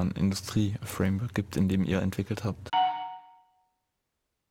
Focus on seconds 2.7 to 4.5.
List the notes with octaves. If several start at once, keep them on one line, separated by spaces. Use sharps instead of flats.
F#5 A#5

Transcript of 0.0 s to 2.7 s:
ein Industrie-Framework gibt, in dem ihr entwickelt habt.